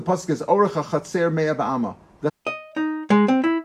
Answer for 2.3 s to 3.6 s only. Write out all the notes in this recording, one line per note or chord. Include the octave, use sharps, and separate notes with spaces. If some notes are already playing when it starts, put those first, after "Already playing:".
D#5
D#4
G#3
C4
E4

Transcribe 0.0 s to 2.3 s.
pasuk is Orecha Chatzer Me'av Ama. The